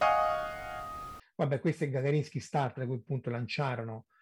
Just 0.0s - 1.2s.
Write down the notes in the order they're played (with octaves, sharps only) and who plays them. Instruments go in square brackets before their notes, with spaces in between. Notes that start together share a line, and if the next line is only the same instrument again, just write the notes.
[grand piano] D#5 F5 F#5 G#5 C#6 D#6